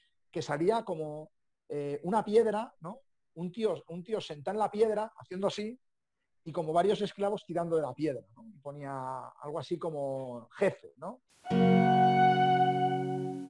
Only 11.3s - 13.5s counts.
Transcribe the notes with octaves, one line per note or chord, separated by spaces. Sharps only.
C#3 F#3 A#3 F#5